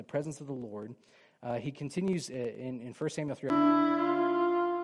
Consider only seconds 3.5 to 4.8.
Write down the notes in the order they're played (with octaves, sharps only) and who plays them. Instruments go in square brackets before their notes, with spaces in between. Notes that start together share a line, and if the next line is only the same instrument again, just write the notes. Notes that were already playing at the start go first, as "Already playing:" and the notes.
Already playing: [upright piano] D3 D4 [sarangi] E4
[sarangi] F4